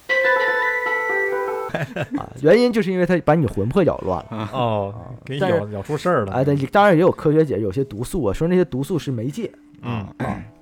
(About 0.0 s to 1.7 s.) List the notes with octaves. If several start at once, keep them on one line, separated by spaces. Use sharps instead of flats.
C5 B6
B4 A6
A4 B6
B4 A6
B6
A4 B6
G4
B4
A4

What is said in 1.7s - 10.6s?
啊，原因就是因为它把你魂魄咬乱了。哦，给你咬咬出事儿了，哎，但当然也有科学解释，有些毒素啊，说那些毒素是媒介，嗯